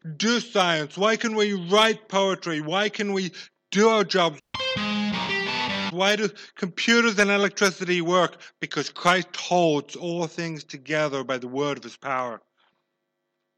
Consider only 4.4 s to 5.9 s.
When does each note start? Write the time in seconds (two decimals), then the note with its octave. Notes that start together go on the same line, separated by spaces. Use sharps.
4.55 C5 C6
4.77 G#3
5.13 F#3 D#4
5.29 G4
5.46 B3 A5
5.68 G2 G3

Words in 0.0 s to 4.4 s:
do science? Why can we write poetry? Why can we do our jobs?